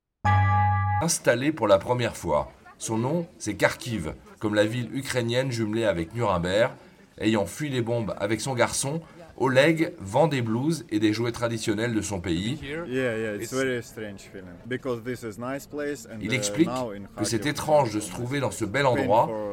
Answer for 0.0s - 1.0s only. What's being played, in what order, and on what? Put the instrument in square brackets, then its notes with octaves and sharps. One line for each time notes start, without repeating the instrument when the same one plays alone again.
[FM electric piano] G2 G#5 D6 G#6 B6